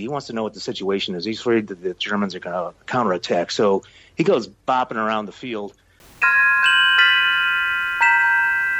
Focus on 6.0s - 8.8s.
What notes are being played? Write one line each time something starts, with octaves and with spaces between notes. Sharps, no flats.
C6 F6 G#6 A#6 D#7 E7
G6 E7 F#7
F6 A6 B6 D#7 F#7
A#5 G6 B6 E7